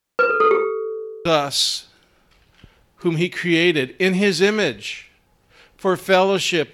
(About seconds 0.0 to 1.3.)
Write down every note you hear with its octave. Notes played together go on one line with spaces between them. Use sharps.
B4
A4
A4
G4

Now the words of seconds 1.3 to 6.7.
us, whom He created in His image for fellowship